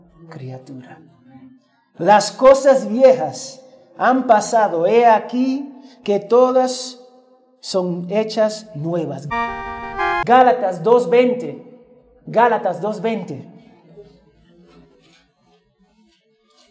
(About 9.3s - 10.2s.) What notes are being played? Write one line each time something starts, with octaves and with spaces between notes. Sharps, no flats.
A#3 A#5 D6
G4
A#3
G4
F4 G#5 C6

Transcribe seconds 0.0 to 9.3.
criatura. Las cosas viejas han pasado. He aquí que todas son hechas nuevas.